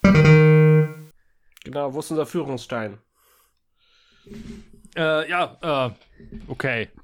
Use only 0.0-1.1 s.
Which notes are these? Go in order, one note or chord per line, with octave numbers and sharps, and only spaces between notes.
G3
D#3
D#3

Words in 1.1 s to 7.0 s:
Genau, wo ist unser Führungsstein? Äh, ja, äh, okay.